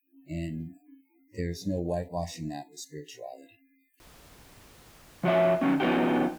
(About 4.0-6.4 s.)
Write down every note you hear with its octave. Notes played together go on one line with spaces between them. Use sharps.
F3 F#4 C#5 E5
D#3 F#3 G#3 C#4
F3 B3 C#4 D#4 F#4 G4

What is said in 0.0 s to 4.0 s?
and there's no whitewashing that with spirituality.